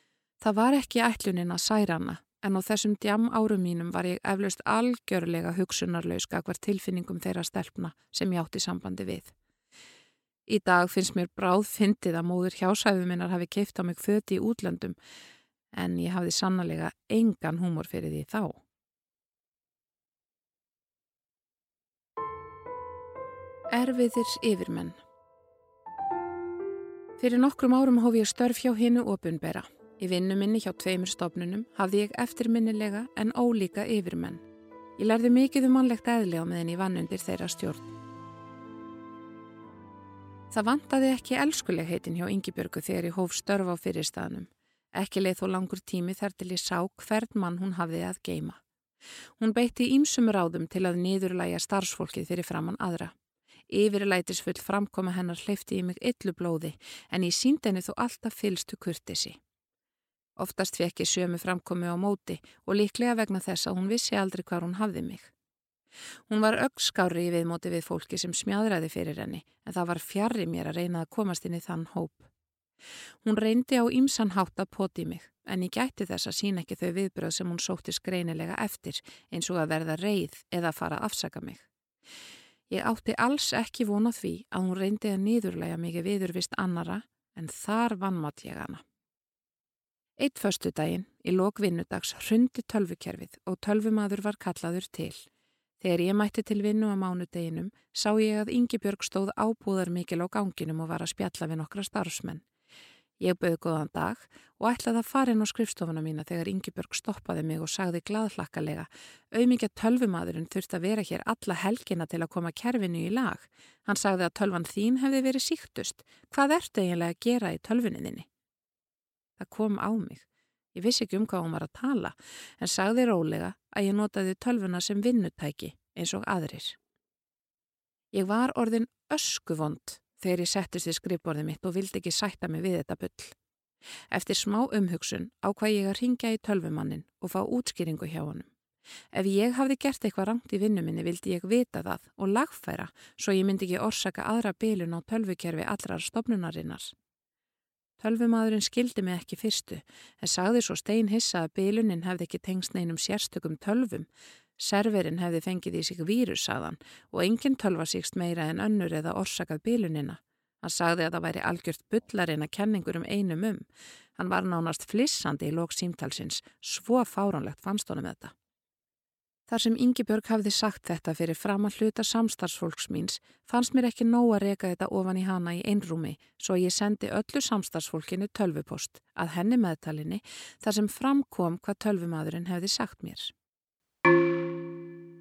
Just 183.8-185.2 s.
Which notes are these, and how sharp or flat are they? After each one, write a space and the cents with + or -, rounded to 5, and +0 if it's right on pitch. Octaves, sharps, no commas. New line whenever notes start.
E3 +0 C#4 +0 F4 -25